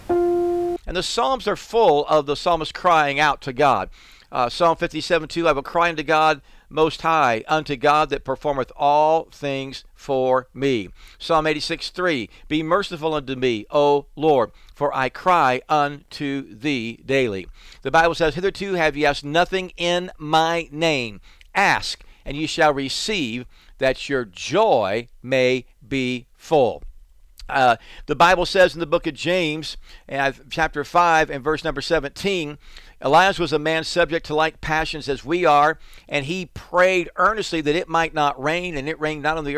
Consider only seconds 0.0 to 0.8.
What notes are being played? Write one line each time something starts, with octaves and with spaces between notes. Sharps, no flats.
F4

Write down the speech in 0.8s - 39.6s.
And the Psalms are full of the psalmist crying out to God. Uh, Psalm 57 2 I will cry unto God most high, unto God that performeth all things for me. Psalm 86 3 Be merciful unto me, O Lord, for I cry unto thee daily. The Bible says, Hitherto have ye asked nothing in my name. Ask, and ye shall receive, that your joy may be full. Uh, the Bible says in the book of James, uh, chapter 5 and verse number 17, Elias was a man subject to like passions as we are, and he prayed earnestly that it might not rain, and it rained not on the